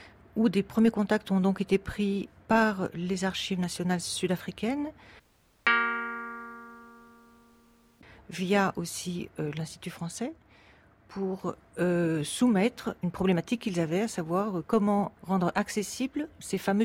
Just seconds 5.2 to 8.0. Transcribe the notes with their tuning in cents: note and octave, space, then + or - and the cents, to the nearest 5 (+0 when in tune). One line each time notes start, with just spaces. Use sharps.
A#3 +0 F#4 +45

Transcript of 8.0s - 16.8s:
via aussi euh, l'Institut français pour euh, soumettre une problématique qu'ils avaient, à savoir euh, comment rendre accessibles ces fameux